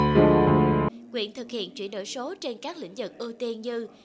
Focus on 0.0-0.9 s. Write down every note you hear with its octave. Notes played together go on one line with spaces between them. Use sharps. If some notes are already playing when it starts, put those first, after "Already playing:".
Already playing: D2 B5
D3 F3 G#3
D2